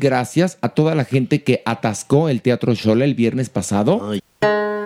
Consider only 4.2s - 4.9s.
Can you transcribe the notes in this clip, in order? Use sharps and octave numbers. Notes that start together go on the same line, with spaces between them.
G#3